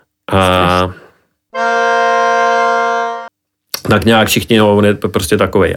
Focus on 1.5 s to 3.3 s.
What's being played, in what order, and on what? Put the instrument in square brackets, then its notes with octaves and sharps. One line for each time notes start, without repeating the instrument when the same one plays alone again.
[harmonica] A#3 [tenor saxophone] C5